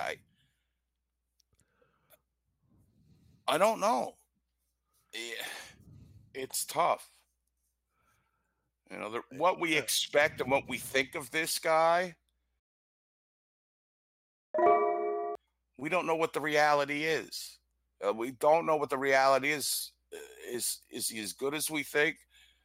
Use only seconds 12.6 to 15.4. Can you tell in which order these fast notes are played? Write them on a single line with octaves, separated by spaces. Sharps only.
D#5 F4 F5 G#4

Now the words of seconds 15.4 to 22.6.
we don't know what the reality is. Uh, we don't know what the reality is. Uh, Is is he as good as we think?